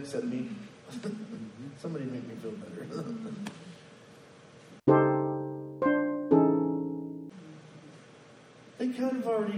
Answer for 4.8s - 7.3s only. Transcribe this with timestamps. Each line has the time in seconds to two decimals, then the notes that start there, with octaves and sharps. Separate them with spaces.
4.87 C#3 D#4 G4 A4 C5
5.82 D4 C5
6.31 E3 C#4 D#4 G#4 A4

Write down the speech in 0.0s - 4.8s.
except me? somebody make me feel better.